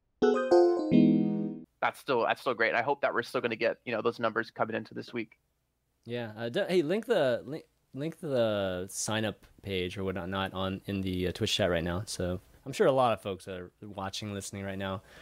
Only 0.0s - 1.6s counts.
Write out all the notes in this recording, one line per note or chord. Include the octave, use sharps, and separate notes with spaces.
B3 F#4 G#4 A4 E6 F#6
C5 D#6 G6
F4 A4 C5 F#5
D#4 C5
E3 G#3 B3 D#4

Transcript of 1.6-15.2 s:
that's still that's still great. And i hope that we're still going to get you know those numbers coming into this week Yeah. Uh, d- hey, link the link, link the sign up page or whatnot not on in the uh, Twitch chat right now. So I'm sure a lot of folks that are watching, listening right now